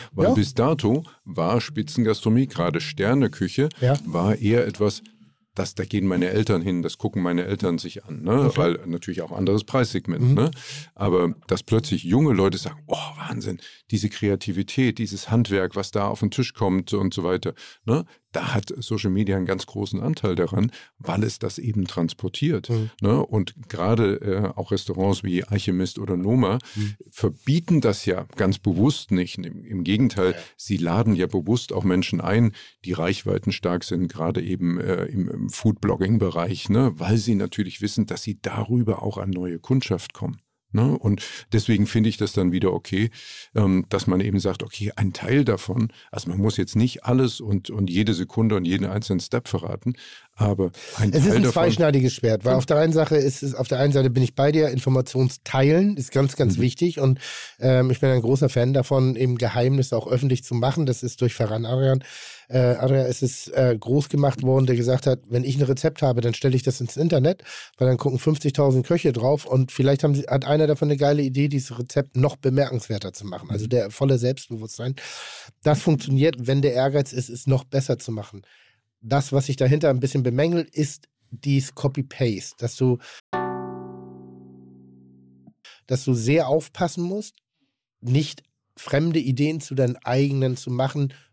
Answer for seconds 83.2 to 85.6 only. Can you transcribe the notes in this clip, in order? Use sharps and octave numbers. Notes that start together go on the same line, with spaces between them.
C2 F#4 D5 A5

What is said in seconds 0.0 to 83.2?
Weil Ja. bis dato war Spitzengastronomie, gerade Sterneküche, Ja. war eher etwas, das, da gehen meine Eltern hin, das gucken meine Eltern sich an, ne? Okay. weil natürlich auch anderes Preissegment. Mhm. Ne? Aber dass plötzlich junge Leute sagen, oh Wahnsinn, diese Kreativität, dieses Handwerk, was da auf den Tisch kommt und so weiter, ne? Da hat Social Media einen ganz großen Anteil daran, weil es das eben transportiert. Mhm. Ne? Und gerade äh, auch Restaurants wie Alchemist oder Noma Mhm. verbieten das ja ganz bewusst nicht. Im, Im Gegenteil, sie laden ja bewusst auch Menschen ein, die reichweitenstark sind, gerade eben äh, im, im Foodblogging-Bereich, ne? weil sie natürlich wissen, dass sie darüber auch an neue Kundschaft kommen. Ne? Und deswegen finde ich das dann wieder okay, ähm, dass man eben sagt, okay, ein Teil davon, also man muss jetzt nicht alles und, und jede Sekunde und jeden einzelnen Step verraten, aber ein Es ist Teil ein davon. zweischneidiges Schwert, weil auf der einen Sache ist es, auf der einen Seite bin ich bei dir, Informationsteilen ist ganz, ganz Mhm. wichtig und ähm, ich bin ein großer Fan davon, eben Geheimnisse auch öffentlich zu machen. Das ist durch Ferran Adrian. Äh, Adrian ist es äh, groß gemacht worden, der gesagt hat, wenn ich ein Rezept habe, dann stelle ich das ins Internet, weil dann gucken 50.000 Köche drauf und vielleicht haben sie, hat einer davon eine geile Idee, dieses Rezept noch bemerkenswerter zu machen. Also der volle Selbstbewusstsein. Das funktioniert, wenn der Ehrgeiz ist, es noch besser zu machen das, was sich dahinter ein bisschen bemängelt, ist dies Copy-Paste, dass du,